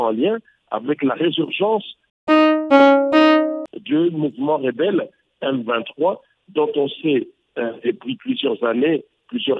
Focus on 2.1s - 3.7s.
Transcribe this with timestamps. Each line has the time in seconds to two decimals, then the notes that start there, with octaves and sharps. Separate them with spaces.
2.28 D#4
2.71 C#4
3.13 D#4